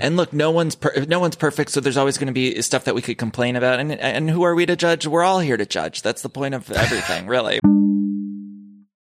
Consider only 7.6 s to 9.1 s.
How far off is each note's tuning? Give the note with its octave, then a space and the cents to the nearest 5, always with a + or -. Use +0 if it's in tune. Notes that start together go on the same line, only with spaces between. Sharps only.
G#3 -40 D4 +20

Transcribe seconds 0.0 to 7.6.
And look, no one's per- no one's perfect, so there's always going to be stuff that we could complain about. And and who are we to judge? We're all here to judge. That's the point of everything, really.